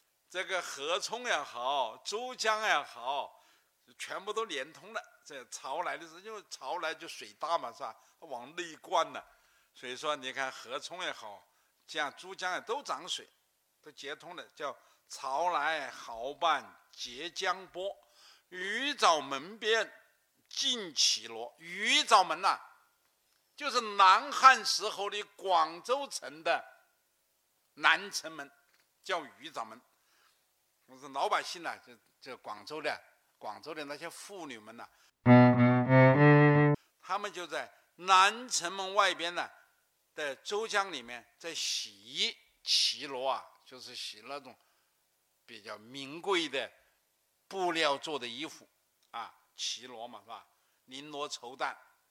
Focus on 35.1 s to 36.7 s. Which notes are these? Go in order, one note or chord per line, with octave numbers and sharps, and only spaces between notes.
B2
B2
C3
D3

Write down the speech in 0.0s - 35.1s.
这个河冲也好，珠江也好，全部都连通了。这潮来的时候，因为潮来就水大嘛，是吧？往内灌了，所以说你看河冲也好，这样珠江也都涨水，都接通了，叫潮来豪半截江波，渔藻门边尽绮罗。渔藻门呐，就是南汉时候的广州城的南城门，叫渔沼门。是老百姓呢，就就广州的广州的那些妇女们呢，